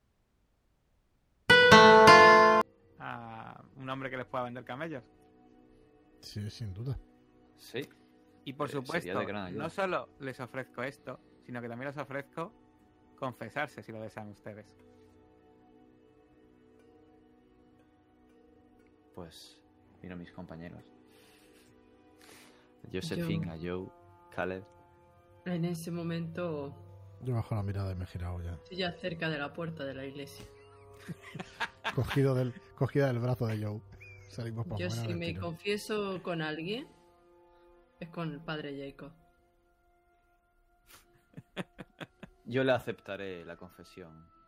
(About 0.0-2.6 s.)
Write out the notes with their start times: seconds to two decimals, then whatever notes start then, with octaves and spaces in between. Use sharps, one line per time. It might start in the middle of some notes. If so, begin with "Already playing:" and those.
1.50 B4
1.72 A3
2.07 F4